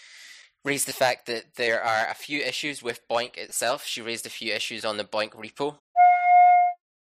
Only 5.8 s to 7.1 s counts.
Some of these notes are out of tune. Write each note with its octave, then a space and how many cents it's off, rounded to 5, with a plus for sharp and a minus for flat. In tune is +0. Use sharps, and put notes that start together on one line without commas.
F5 +40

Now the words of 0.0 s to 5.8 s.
raised the fact that there are a few issues with BOINC itself. She raised a few issues on the BOINC repo.